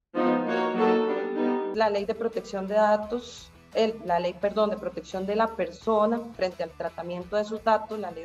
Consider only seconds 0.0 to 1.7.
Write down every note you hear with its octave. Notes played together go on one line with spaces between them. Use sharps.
F3 G#3 B3 D#4
A#3 D#4 F#4 A#4 C#5
F#3 A#3 D#4 F#4 A4
G3 B3 D4
G3 B3 D#4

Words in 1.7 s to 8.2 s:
la ley de protección de datos, el, la ley, perdón, de protección de la persona frente al tratamiento de sus datos, la ley